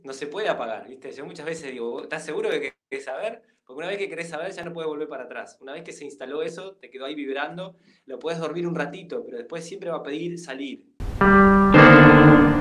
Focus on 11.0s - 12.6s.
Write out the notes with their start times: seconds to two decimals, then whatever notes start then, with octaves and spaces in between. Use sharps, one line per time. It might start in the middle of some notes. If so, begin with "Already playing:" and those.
11.21 G3
11.74 D3 D#3 A#3 B3 D4 C5